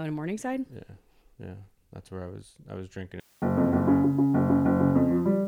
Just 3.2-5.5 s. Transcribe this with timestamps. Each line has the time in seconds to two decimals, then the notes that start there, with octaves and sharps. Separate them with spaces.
3.42 F#1
3.57 F2
3.72 F#1
3.87 C#3
4.04 C#3
4.18 C#3
4.34 F#1
4.49 C#3
4.65 F#1
4.80 C#3
4.95 F2
5.10 F3
5.25 G3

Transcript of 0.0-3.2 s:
the Morningside? Yeah, yeah. That's where I was. I was drinking,